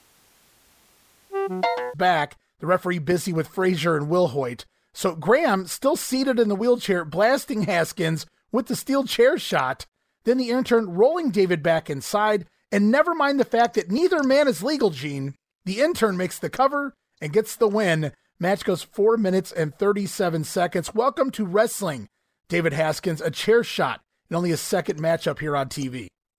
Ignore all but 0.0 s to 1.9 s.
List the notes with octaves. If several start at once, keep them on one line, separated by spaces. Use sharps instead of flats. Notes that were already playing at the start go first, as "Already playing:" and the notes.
G4
F#3
B4 F5 A#5
B2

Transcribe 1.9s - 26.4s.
back. The referee busy with Frazier and Wilhoit. So Graham, still seated in the wheelchair, blasting Haskins with the steel chair shot. Then the intern rolling David back inside. And never mind the fact that neither man is legal, Gene. The intern makes the cover and gets the win. Match goes four minutes and 37 seconds. Welcome to wrestling. David Haskins, a chair shot in only his second matchup here on TV.